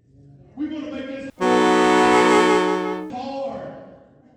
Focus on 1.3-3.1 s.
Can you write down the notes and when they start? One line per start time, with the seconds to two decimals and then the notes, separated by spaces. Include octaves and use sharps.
1.41 F#3 B3 D#4 A4